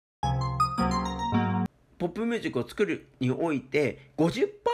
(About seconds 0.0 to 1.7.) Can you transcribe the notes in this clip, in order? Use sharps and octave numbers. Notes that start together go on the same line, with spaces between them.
C#2 C3 F3 G#5
C6
D#6
C#2 C3 F#3 A#3 D#6
C6
A#5
A#5
G#2 F#3 A#3